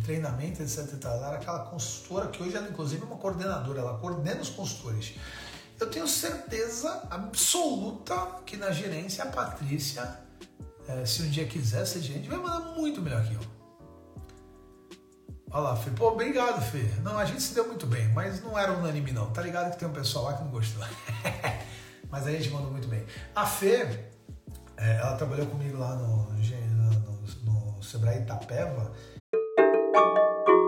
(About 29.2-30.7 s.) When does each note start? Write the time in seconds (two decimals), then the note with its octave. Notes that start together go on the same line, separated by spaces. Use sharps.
29.33 A4
29.57 D4 E4 G4 A4 A#4 E5
29.74 A4
29.94 D#5 G#5 A5 C#6 D6 E6
30.16 D#5
30.46 E4 F#4 G#4 C#6 D6